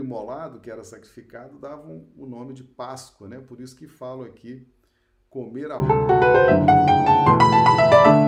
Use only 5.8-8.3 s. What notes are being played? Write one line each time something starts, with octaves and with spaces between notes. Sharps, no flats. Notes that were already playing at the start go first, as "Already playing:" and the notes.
Already playing: D2 C3 G3
A4
F#4
B4
C5
F#1 F#2 D3 E5
F#5
G5
A5
E2 B2 A3 C6
B5
A5
B5
E5
D5
D3 A3 E5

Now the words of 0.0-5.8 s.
imolado que era sacrificado davam o nome de Páscoa, né? Por isso que falo aqui comer a